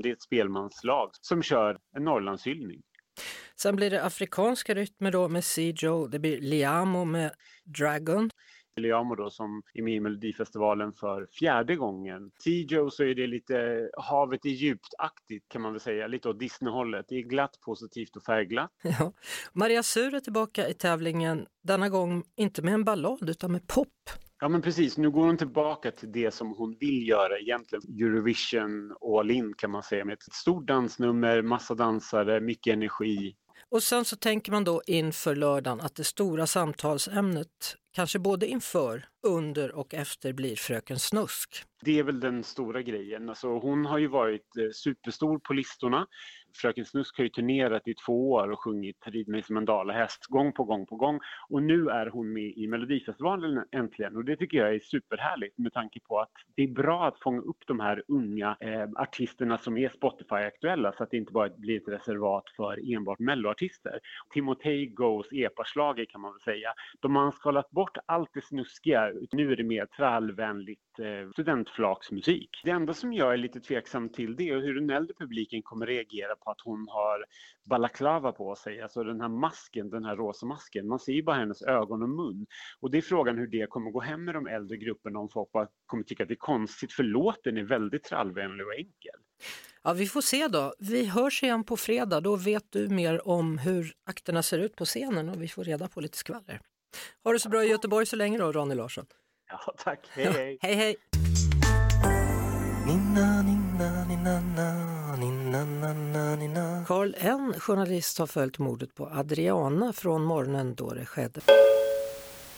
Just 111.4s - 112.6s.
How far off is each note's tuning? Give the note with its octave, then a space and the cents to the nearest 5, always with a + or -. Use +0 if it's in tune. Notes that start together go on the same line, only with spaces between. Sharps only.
A4 -5 C#5 +0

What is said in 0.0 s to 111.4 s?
det är ett spelmanslag som kör en Norrlandshyllning. Sen blir det afrikanska rytmer då med Sijo, det blir Liamo med Dragon. Liamo då som är med i Melodifestivalen för fjärde gången. Tijo så är det lite havet är djupt-aktigt kan man väl säga, lite åt Disney-hållet. Det är glatt, positivt och färgglatt. Ja. Maria Sur är tillbaka i tävlingen, denna gång inte med en ballad utan med pop. Ja men precis, nu går hon tillbaka till det som hon vill göra egentligen. Eurovision all in kan man säga med ett stort dansnummer, massa dansare, mycket energi. Och sen så tänker man då inför lördagen att det stora samtalsämnet, kanske både inför, under och efter blir Fröken Snusk. Det är väl den stora grejen. Alltså, hon har ju varit eh, superstor på listorna. Fröken Snusk har ju turnerat i två år och sjungit Rid mig som en dalahäst gång på gång på gång. Och nu är hon med i Melodifestivalen äntligen och det tycker jag är superhärligt med tanke på att det är bra att fånga upp de här unga eh, artisterna som är Spotify-aktuella så att det inte bara blir ett reservat för enbart melloartister. Timotej Goes epa kan man väl säga. De har skalat bort bort allt det snuskiga, nu är det mer trallvänligt eh, studentflaksmusik. Det enda som jag är lite tveksam till det är hur den äldre publiken kommer reagera på att hon har balaklava på sig, alltså den här masken, den här rosa masken. Man ser ju bara hennes ögon och mun. Och det är frågan hur det kommer gå hem med de äldre grupperna om folk bara kommer tycka att det är konstigt, för låten är väldigt trallvänlig och enkel. Ja, vi får se då. Vi hörs igen på fredag. Då vet du mer om hur akterna ser ut på scenen och vi får reda på lite skvaller. Ha det så bra i Göteborg så länge då, Ronny Larsson. Ja, tack. Hej, hej. hej, hej. Carl N, journalist, har följt mordet på Adriana från morgonen då det skedde.